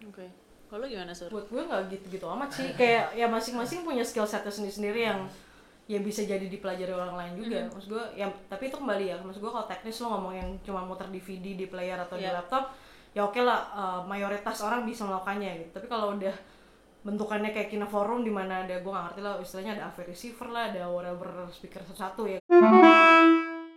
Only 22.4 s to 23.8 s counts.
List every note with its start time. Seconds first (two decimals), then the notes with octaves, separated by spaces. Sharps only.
22.51 F4
22.61 A3
22.71 F#4
22.82 E4